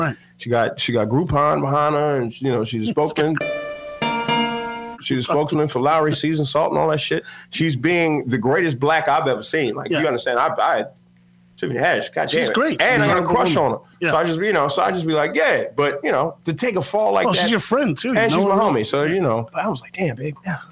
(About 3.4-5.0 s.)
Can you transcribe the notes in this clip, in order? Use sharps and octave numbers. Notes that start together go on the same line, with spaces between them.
D5
A#3
A#3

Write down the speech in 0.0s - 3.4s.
and Right. She got she got Groupon behind her, and you know she's a spokesman.